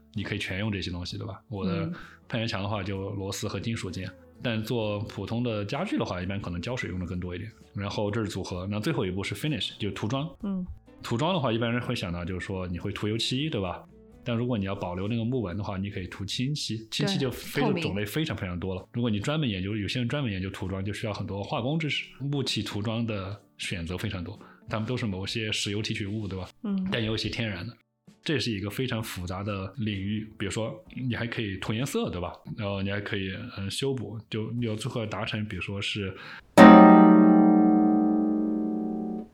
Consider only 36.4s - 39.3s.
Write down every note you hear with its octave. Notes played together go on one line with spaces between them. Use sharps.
F#3 G3 A3 C4 D#4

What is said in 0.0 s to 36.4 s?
你可以全用这些东西，对吧？我的攀岩墙的话，就螺丝和金属件。但做普通的家具的话，一般可能胶水用的更多一点。然后这是组合，那最后一步是 finish，就涂装。嗯。涂装的话，一般人会想到就是说你会涂油漆，对吧？但如果你要保留那个木纹的话，你可以涂清漆。清漆就非种类非常非常多了。如果你专门研究，有些人专门研究涂装，就需要很多化工知识。木器涂装的选择非常多，它们都是某些石油提取物，对吧？嗯。但也有一些天然的，这是一个非常复杂的领域。比如说，你还可以涂颜色，对吧？然后你还可以嗯修补，就你有最后达成，比如说是